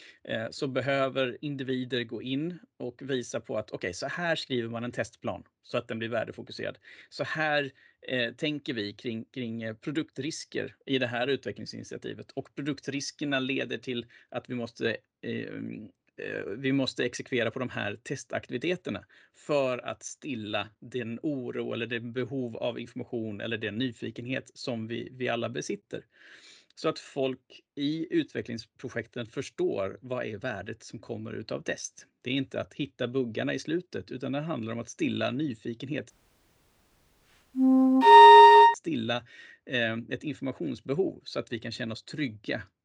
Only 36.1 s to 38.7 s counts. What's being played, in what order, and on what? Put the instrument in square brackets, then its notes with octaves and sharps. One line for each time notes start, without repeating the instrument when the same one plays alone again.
[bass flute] C4
[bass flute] G#4 [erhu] A#5